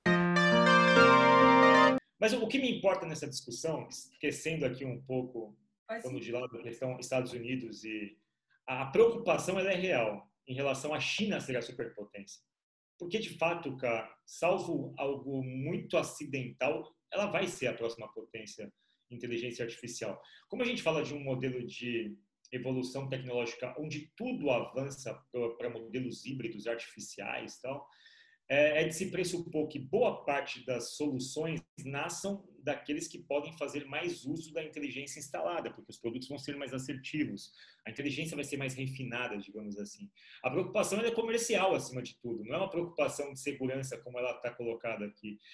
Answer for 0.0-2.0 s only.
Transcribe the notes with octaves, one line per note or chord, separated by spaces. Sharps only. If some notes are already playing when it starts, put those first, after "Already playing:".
F3 D#5
D5
A#3
C5
C5
C3 A#4
C4
D#5
D5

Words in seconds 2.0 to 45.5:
mas o que me importa nessa discussão, esquecendo aqui um pouco, quando de lado a questão Estados Unidos e a preocupação ela é real em relação à China ser a superpotência. Porque, de fato, cara, salvo algo muito acidental, ela vai ser a próxima potência inteligência artificial. Como a gente fala de um modelo de evolução tecnológica onde tudo avança para modelos híbridos artificiais tal, é, é de se pressupor que boa parte das soluções nasçam daqueles que podem fazer mais uso da inteligência instalada, porque os produtos vão ser mais assertivos, a inteligência vai ser mais refinada, digamos assim. A preocupação é comercial, acima de tudo, não é uma preocupação de segurança, como ela está colocada aqui.